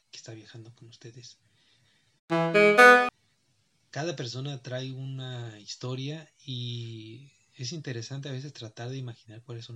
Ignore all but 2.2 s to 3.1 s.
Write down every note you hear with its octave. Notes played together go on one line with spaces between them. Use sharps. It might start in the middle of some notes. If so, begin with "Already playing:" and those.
E3
G#3
B3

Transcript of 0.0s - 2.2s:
que está viajando con ustedes